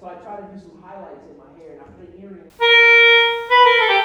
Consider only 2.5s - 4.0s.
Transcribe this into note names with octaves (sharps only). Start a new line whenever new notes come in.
A#4
B4
A#4
A4
G4